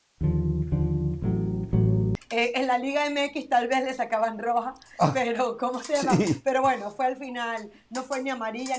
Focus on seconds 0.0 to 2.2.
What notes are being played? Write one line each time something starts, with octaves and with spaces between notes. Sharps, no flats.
D#2 D3 F3
D#2 D3 F3
A1 A2 F#3
A1 A2 F#3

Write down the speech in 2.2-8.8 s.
eh, en la Liga MX tal vez le sacaban roja, ah, pero ¿cómo se llama? Pero bueno, fue al final, no fue ni amarilla